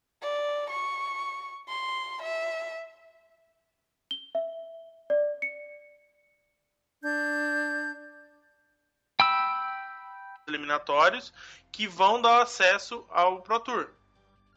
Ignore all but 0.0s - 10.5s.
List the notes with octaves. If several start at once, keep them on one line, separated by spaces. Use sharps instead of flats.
D5
C#6
C6
E5
G7
E5
D5
C#7
D4 G6
G5 B5 E6